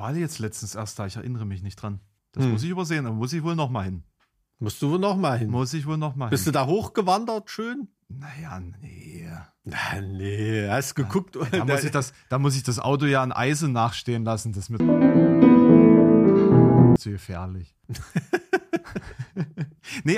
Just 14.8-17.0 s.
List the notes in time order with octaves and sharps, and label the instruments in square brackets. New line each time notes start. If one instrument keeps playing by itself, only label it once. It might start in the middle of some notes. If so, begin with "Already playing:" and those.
Already playing: [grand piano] E3 [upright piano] B3
[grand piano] D4
[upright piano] C4
[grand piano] E3
[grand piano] E3 [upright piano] B3
[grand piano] E3 [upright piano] A3
[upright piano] A3 [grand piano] D4
[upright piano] G3 [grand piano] A3
[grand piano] B2 [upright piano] E3
[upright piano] E3
[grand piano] B2 [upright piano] F3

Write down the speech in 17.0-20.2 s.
zu gefährlich. nee,